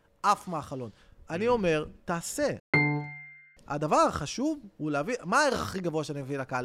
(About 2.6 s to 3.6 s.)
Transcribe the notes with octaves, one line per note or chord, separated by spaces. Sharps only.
D3 C7